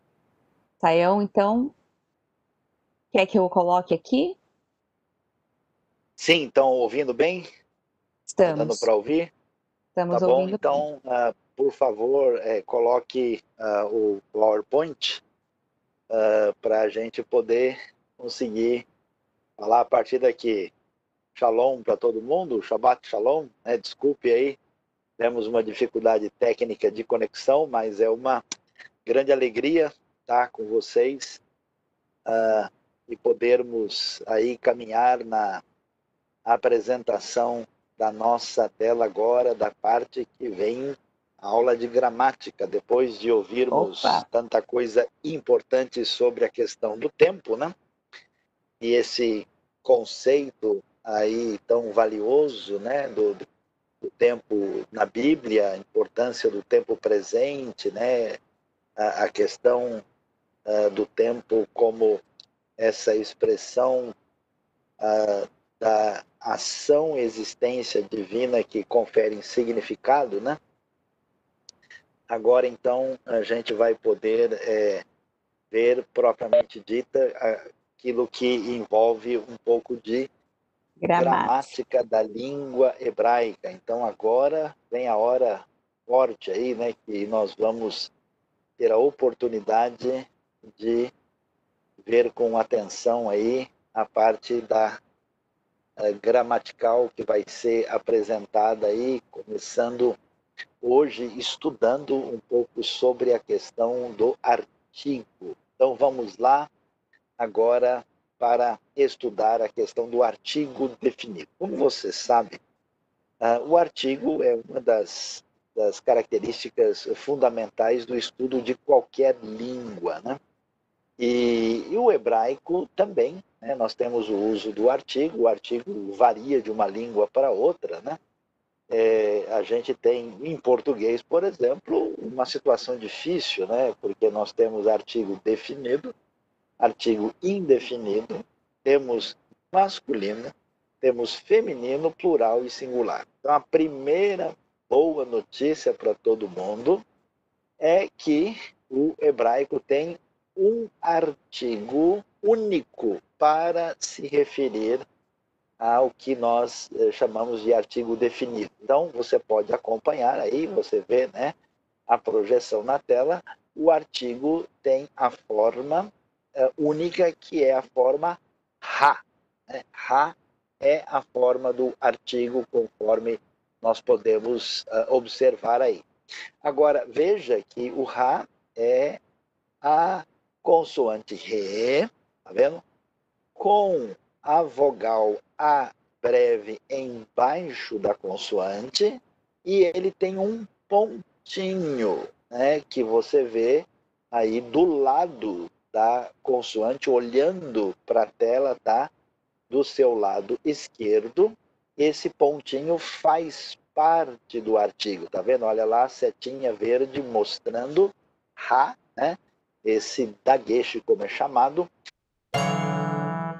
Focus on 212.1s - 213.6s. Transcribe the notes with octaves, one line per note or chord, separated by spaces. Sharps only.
B1 D3 E3 C#5 F5 A#5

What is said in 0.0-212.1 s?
Saião, então, quer que eu coloque aqui? Sim, estão ouvindo bem? Estamos. Dando para ouvir? Estamos tá ouvindo. Bom, então, uh, por favor, é, coloque uh, o PowerPoint uh, para a gente poder conseguir falar a partir daqui. Shalom para todo mundo, Shabbat Shalom, né? desculpe aí, temos uma dificuldade técnica de conexão, mas é uma grande alegria estar com vocês e podermos aí caminhar na a apresentação da nossa tela agora, da parte que vem a aula de gramática, depois de ouvirmos Opa. tanta coisa importante sobre a questão do tempo, né? E esse conceito aí tão valioso, né, do, do tempo na Bíblia, a importância do tempo presente, né, a, a questão uh, do tempo como essa expressão uh, da ação existência divina que conferem significado, né? Agora, então, a gente vai poder é, ver propriamente dita aquilo que envolve um pouco de gramática. gramática da língua hebraica. Então, agora vem a hora forte aí, né? Que nós vamos ter a oportunidade de ver com atenção aí a parte da gramatical que vai ser apresentada aí, começando hoje estudando um pouco sobre a questão do artigo. Então vamos lá agora para estudar a questão do artigo definido. Como você sabe, uh, o artigo é uma das, das características fundamentais do estudo de qualquer língua, né? E, e o hebraico também né? Nós temos o uso do artigo, o artigo varia de uma língua para outra. Né? É, a gente tem, em português, por exemplo, uma situação difícil, né? porque nós temos artigo definido, artigo indefinido, temos masculino, temos feminino, plural e singular. Então, a primeira boa notícia para todo mundo é que o hebraico tem um artigo único para se referir ao que nós eh, chamamos de artigo definido. Então, você pode acompanhar aí, você vê né, a projeção na tela, o artigo tem a forma eh, única, que é a forma ha. Né? Ha é a forma do artigo conforme nós podemos uh, observar aí. Agora, veja que o Ra é a consoante Re, tá vendo? Com a vogal A breve embaixo da consoante e ele tem um pontinho, né, que você vê aí do lado da consoante, olhando para a tela, tá? Do seu lado esquerdo, esse pontinho faz parte do artigo, tá vendo? Olha lá, a setinha verde mostrando Ra, né? Esse dagueche, como é chamado,